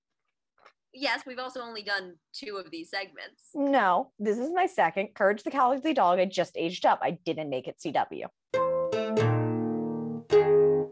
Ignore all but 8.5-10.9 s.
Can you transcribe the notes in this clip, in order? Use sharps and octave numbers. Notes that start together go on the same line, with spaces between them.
E2 C5
A3
A#2 D#3 A4
F2 D#3 G#4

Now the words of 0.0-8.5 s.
yes, we've also only done two of these segments. No, this is my second. Courage the Cowardly Dog. I just aged up. I didn't make it CW.